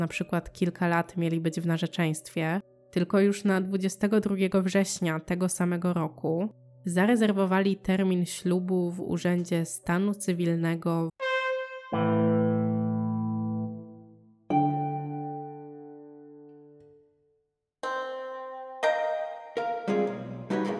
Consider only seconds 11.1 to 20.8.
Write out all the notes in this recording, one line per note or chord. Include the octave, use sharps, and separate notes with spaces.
C5
A2 E3
D3 G5
C4
D#5 F5 G5 A#5
A#4 F5
G3 G#3 C4 F4 G#4
B1
G3 D#4 F#4 G4 B4 C#5
A2 D#3 G3 G#3 A#3